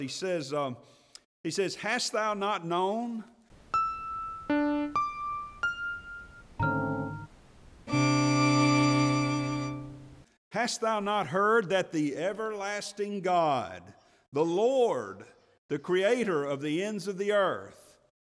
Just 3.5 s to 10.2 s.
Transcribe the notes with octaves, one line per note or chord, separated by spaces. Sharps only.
E6
D4
D6
F6
G#2 D3 D#3 A3 C4 C#4 A#5 F6
C3 D4 D6